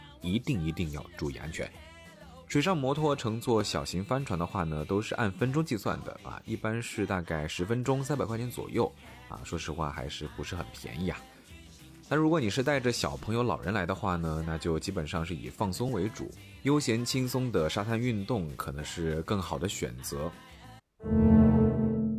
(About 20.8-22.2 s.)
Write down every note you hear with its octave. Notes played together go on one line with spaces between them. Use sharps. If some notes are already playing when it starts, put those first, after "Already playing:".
F1 D#2 A3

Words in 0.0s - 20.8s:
一定一定要注意安全。水上摩托乘坐小型帆船的话呢，都是按分钟计算的啊，一般是大概十分钟三百块钱左右啊。说实话，还是不是很便宜啊。那如果你是带着小朋友、老人来的话呢，那就基本上是以放松为主，悠闲轻松的沙滩运动可能是更好的选择。